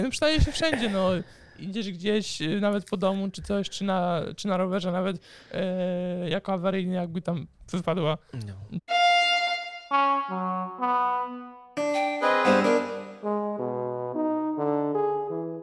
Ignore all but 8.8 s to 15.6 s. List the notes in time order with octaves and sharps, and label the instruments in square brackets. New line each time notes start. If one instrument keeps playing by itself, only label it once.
[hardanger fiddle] F5
[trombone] C#4
F#3
B3
[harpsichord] D4
[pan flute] G5
[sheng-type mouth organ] C4 G#4 B4 [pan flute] D#5
[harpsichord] G2 B3 [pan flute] C5
[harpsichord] D4 [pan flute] A#4
[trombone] G#3
B2
D#4
D3
G#4
E3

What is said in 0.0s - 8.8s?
No przydaje się wszędzie, no. Idziesz gdzieś, y, nawet po domu, czy coś, czy na, czy na rowerze, nawet e, jako awaryjnie jakby tam wypadła No.